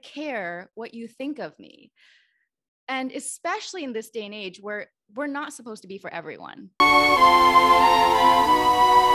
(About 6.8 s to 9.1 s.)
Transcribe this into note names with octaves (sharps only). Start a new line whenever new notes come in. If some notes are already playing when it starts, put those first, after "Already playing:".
Already playing: D4 F#4 A4 C#6
C4 F4 A4 C6
A#5
B5
B3 D#4 F#4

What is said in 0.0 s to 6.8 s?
care what you think of me and especially in this day and age where we're not supposed to be for everyone,